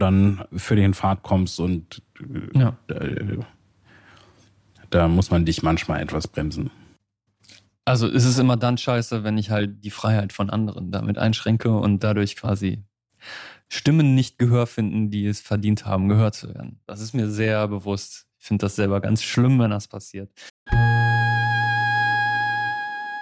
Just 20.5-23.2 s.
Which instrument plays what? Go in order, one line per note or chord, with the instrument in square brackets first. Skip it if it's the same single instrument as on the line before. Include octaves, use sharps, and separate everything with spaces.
[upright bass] A#2 [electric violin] G#5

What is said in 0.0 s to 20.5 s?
dann für den Fahrt kommst und ja. äh, da muss man dich manchmal etwas bremsen. Also ist es immer dann scheiße, wenn ich halt die Freiheit von anderen damit einschränke und dadurch quasi Stimmen nicht Gehör finden, die es verdient haben, gehört zu werden. Das ist mir sehr bewusst finde das selber ganz schlimm, wenn das passiert.